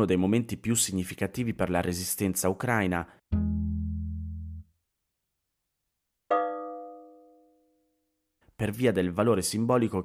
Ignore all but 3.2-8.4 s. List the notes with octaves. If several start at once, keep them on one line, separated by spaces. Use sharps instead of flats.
E2 G#3
D#4 B4 D5 F5 D6 D#6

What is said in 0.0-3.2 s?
dei momenti più significativi per la resistenza ucraina